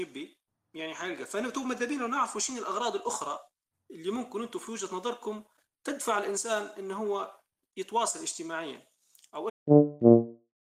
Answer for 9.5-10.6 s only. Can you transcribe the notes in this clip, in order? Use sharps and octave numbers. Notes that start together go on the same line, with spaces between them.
D3
A#2